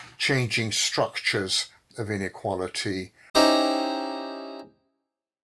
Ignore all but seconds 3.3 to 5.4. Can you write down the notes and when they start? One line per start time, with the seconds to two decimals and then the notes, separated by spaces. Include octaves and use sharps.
3.35 C#4 D#4 E4 G4 C5 D#5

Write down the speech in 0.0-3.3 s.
changing structures of inequality